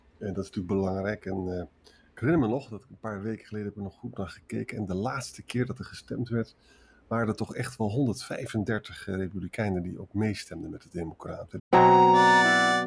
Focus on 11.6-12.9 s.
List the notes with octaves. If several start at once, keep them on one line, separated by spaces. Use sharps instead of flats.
B2 F#3 C4 A#5
D5 F#5
E4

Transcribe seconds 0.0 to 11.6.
En dat is natuurlijk belangrijk. En uh, ik herinner me nog dat ik een paar weken geleden heb er nog goed naar gekeken. En de laatste keer dat er gestemd werd, waren er toch echt wel 135 Republikeinen die ook meestemden met de Democraten.